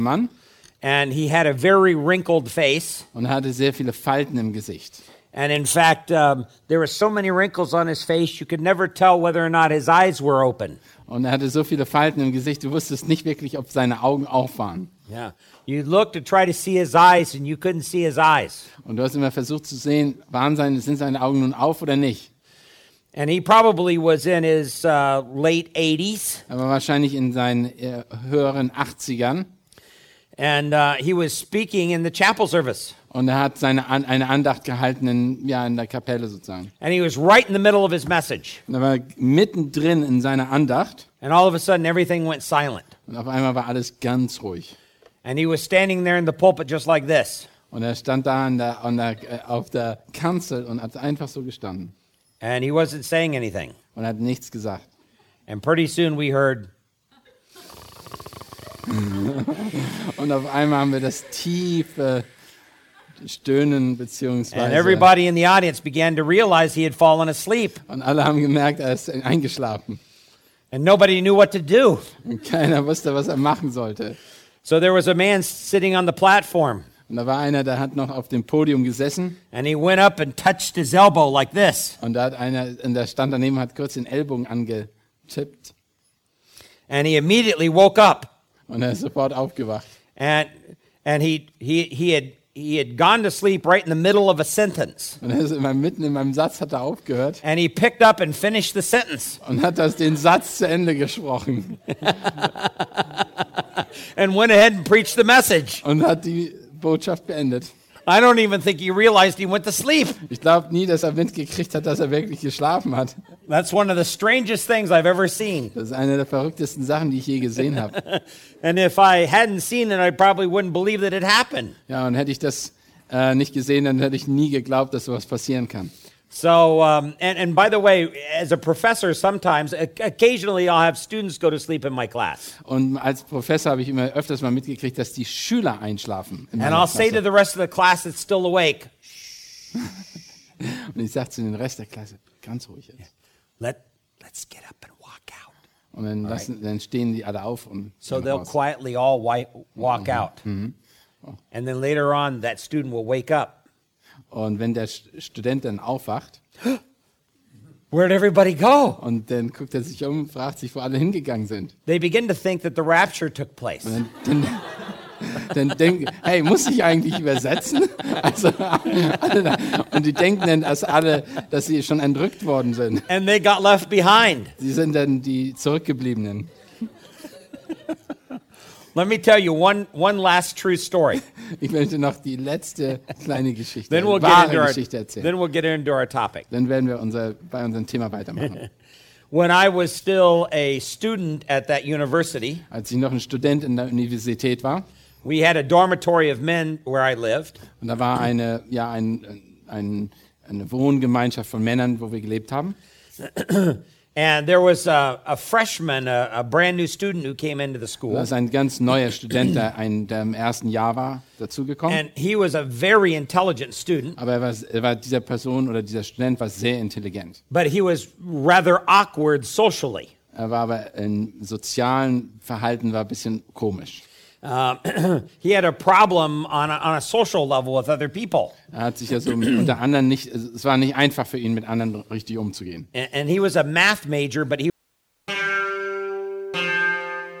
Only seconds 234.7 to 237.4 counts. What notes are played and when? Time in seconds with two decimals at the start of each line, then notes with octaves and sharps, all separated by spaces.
235.28 G3
236.54 F3